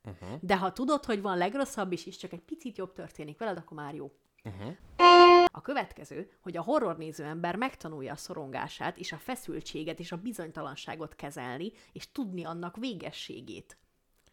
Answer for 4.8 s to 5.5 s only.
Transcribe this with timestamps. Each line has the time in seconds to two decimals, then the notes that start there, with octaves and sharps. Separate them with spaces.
5.00 F4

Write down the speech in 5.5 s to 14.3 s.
A következő, hogy a horrornéző ember megtanulja a szorongását, és a feszültséget, és a bizonytalanságot kezelni, és tudni annak végességét.